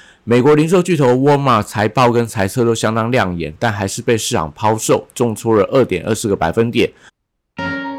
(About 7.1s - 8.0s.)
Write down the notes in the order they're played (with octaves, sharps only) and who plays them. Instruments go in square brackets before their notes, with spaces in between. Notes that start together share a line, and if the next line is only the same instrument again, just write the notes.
[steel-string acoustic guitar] C#4 [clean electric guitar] A#4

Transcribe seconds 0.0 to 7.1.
美国零售巨头沃尔玛财报跟财测都相当亮眼，但还是被市场抛售，重挫了二点二四个百分点。